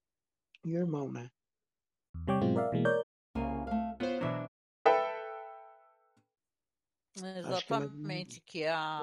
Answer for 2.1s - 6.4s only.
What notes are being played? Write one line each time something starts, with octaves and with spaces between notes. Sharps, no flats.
E2
C3 G3 C#5 G5 D6
G#2 B2 F#3 G#3 C4 F4
A#4 D5 E5 F5
B2 E3 G#3 A#3
A#4 C#5 D5 G6
C2 C#3 A#3 G#5
A3 F5
B3 F4 C5 C#5
B2 E3 F#3 D4 E5
A4 B4 E5 G5